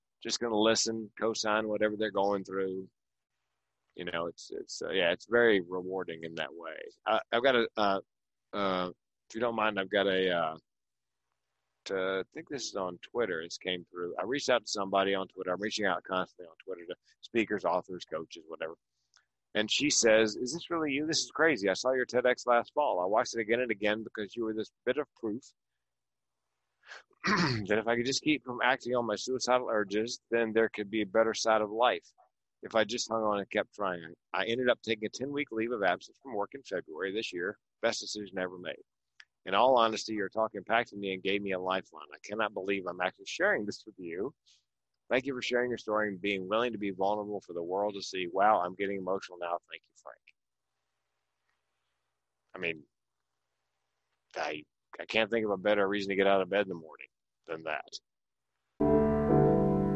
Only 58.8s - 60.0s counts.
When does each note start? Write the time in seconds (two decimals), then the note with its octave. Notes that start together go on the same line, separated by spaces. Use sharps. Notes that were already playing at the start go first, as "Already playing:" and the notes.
Already playing: D2 D3 A3 G4 E5
59.28 D3 G3 E4 B4